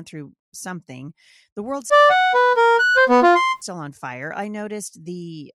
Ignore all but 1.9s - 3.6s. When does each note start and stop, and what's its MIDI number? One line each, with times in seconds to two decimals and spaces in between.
1.91 2.09 74
2.10 2.32 78
2.34 2.52 71
2.57 2.77 70
2.79 2.96 90
2.96 3.04 72
3.09 3.20 59
3.23 3.34 65
3.35 3.52 84